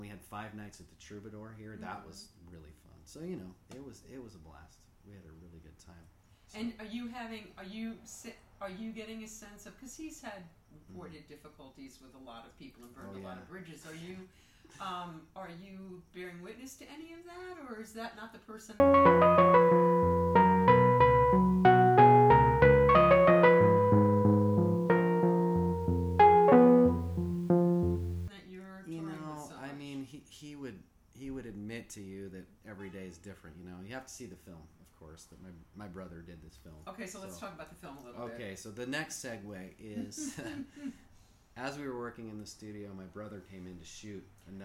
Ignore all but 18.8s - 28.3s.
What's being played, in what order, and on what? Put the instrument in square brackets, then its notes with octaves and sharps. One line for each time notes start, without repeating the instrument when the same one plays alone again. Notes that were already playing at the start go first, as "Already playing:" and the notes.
Already playing: [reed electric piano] F2 C#4 C#5
C#6
F3 B4 B5
D#5 D#6
F3 C#5 C#6
B4 B5
F3
F2
F#3 A#4 A#5
B2 B4 B5
C#2 B4 B5
F#3
B2 F#4 F#5
B2 G#4 G#5
C#2 A#4 A#5
C#2 B4 B5
C#6
F3 D#5 D#6
C#5 C#6
F3 D#5 D#6
B4 B5
G#2
G#2
G#2
F3
F3 A#4 A#5
F3
F2
F2
F3 G#4 G#5
C#5
F3 B3 B4
F2
F3
F3
F2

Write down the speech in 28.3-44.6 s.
that you're you know, with so I mean, he he would he would admit to you that every day is different. You know, you have to see the film, of course. That my my brother did this film. Okay, so let's talk about the film a little bit. Okay, so the next segue is. As we were working in the studio, my brother came in to shoot a number